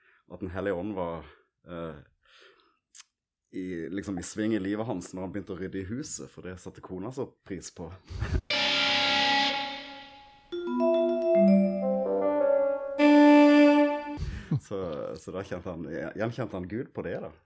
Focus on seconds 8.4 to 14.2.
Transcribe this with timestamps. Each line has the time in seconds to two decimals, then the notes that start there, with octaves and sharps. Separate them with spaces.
8.51 C#4 D5
10.52 F4
10.67 B3
10.80 E5
10.94 F4
11.09 E5
11.22 E5
11.35 G3
11.48 D5
11.82 C4
12.05 G2
12.21 D4
12.40 C#4
12.99 D4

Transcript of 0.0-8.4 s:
at Den hellige ånd var i, liksom i sving i livet hans når han begynte å rydde i huset, for det satte kona så pris på.